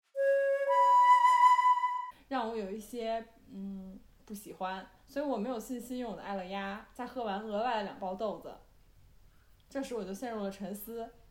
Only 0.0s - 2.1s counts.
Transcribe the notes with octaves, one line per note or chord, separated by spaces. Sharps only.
C#5
B5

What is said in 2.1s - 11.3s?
让我有一些嗯不喜欢，所以我没有信心用我的爱乐压再喝完额外的两包豆子。这时我就陷入了沉思，